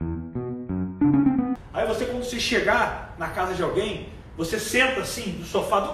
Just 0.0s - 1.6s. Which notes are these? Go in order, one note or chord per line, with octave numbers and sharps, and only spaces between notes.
E2
B2
F#2
C#3 D4
C#4
C4
B3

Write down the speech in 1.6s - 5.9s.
Aí você, quando você chegar na casa de alguém, você senta assim, no sofá do